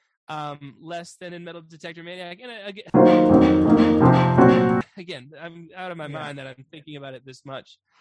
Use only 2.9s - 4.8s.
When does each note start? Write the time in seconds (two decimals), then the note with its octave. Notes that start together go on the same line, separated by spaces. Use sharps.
2.94 D#3 F#3 A#3 F4 C5
3.29 F2 D#3 F#3 C4
3.65 F2 D#3 A#3
4.01 C3 F3 C4
4.37 A#2 F#3 C4 F#4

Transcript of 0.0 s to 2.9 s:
um less than in metal detector maniac and I,